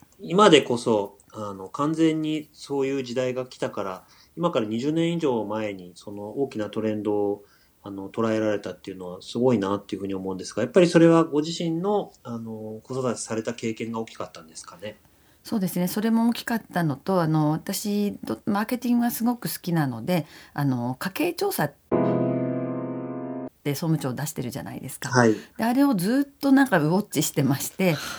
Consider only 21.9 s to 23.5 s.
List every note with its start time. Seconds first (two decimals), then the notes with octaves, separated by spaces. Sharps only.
21.91 C3 F3 G#3 B3 E4